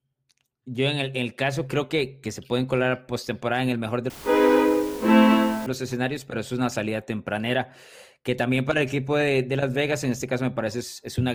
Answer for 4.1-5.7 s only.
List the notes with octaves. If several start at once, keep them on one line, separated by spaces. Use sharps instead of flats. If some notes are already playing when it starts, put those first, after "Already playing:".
C4 D#4 G#4 B4
A3 C4 E4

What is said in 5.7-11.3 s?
los escenarios, pero es una salida tempranera, que también para el equipo de, Las Vegas, en este caso me parece es, una